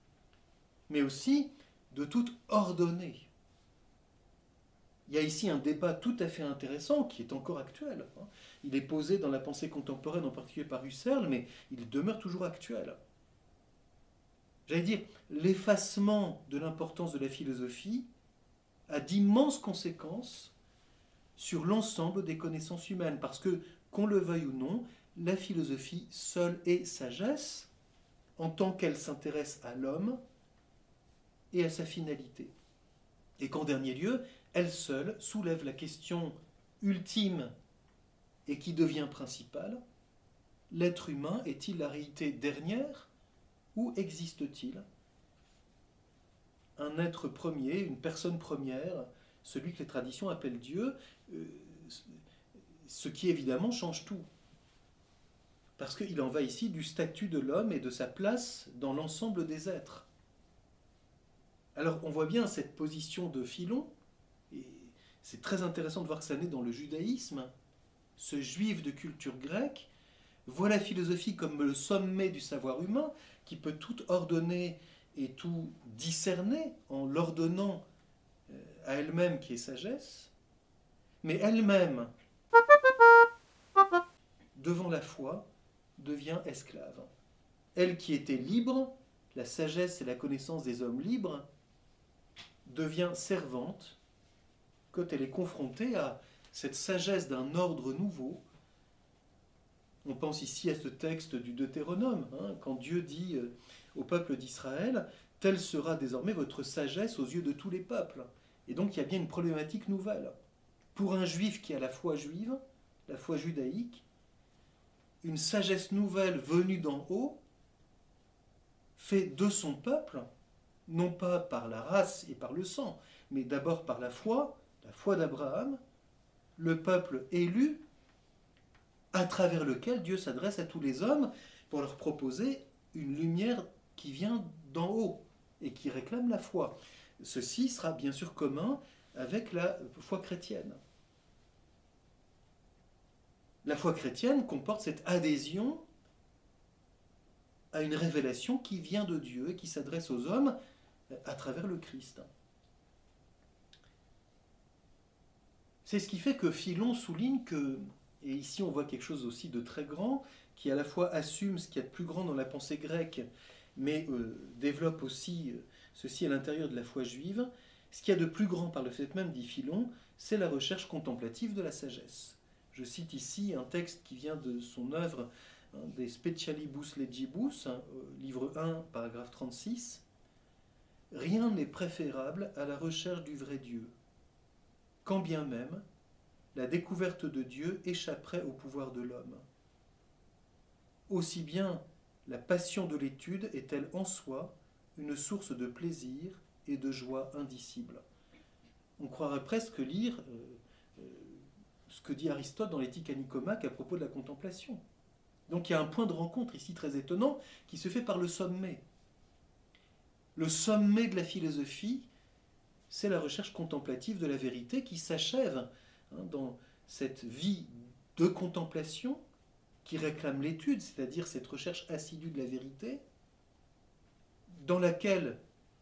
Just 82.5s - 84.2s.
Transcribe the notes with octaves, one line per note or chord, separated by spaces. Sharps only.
A#4
D5
C5
A#4
G4
F4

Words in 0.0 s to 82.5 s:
mais aussi de tout ordonner. Il y a ici un débat tout à fait intéressant qui est encore actuel. Hein. Il est posé dans la pensée contemporaine, en particulier par Husserl, mais il demeure toujours actuel. J'allais dire, l'effacement de l'importance de la philosophie a d'immenses conséquences sur l'ensemble des connaissances humaines, parce que qu'on le veuille ou non, la philosophie seule est sagesse en tant qu'elle s'intéresse à l'homme et à sa finalité. Et qu'en dernier lieu, elle seule soulève la question ultime et qui devient principale, l'être humain est-il la réalité dernière ou existe-t-il un être premier, une personne première, celui que les traditions appellent Dieu, euh, ce qui évidemment change tout. Parce qu'il en va ici du statut de l'homme et de sa place dans l'ensemble des êtres. Alors on voit bien cette position de Philon, et c'est très intéressant de voir que ça naît dans le judaïsme. Ce juif de culture grecque voit la philosophie comme le sommet du savoir humain, qui peut tout ordonner et tout discerner en l'ordonnant euh, à elle-même qui est sagesse, mais elle-même